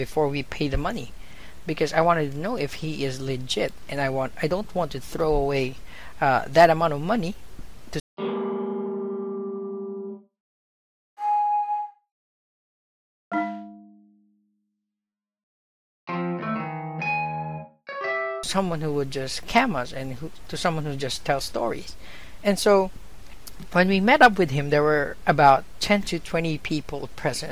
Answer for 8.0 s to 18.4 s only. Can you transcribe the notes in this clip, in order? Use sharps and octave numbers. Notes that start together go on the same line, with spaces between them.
G3 G#3 A#3
G#5
G#3 D#4
F3 C4
D#2 A3
D#3 E3
D#2 G#5
C#5
G4 E5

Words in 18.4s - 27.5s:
someone who would just scam us and who, to someone who just tells stories. And so, when we met up with him, there were about ten to twenty people present